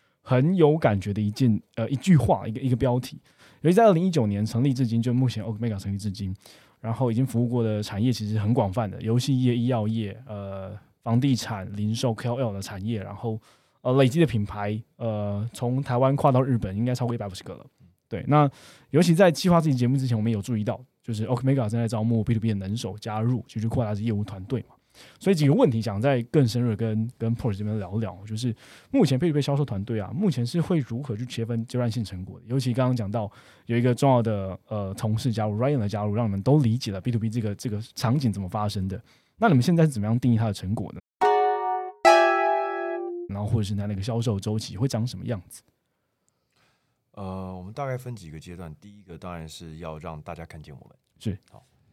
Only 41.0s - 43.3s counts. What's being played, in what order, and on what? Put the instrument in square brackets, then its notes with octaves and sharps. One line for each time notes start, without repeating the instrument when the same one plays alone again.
[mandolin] F#4 D5 [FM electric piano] G#4 F#5 A#5
[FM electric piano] F4 [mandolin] G4 D5 [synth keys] E5 G#5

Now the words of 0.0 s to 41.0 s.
很有感觉的一件呃一句话一个一个标题，尤其在二零一九年成立至今，就目前 Omega 成立至今，然后已经服务过的产业其实很广泛的，游戏业、医药业、呃房地产、零售、KOL 的产业，然后 呃累积的品牌呃从台湾跨到日本，应该超过一百五十个了。对，那 尤其在计划这期节目之前，我们有注意到，就是 Omega 正在招募 B to B 的能手加入，就去扩大这业务团队嘛。所以几个问题想再更深入跟跟 Porsche 这边聊聊，就是 目前 B to 销售团队啊，目前是会如何去切分阶段性成果的？尤其刚刚讲到 有一个重要的呃同事加入 Ryan 的加入，让你们都理解了 B to B 这个这个场景怎么发生的。那你们现在是怎么样定义它的成果的？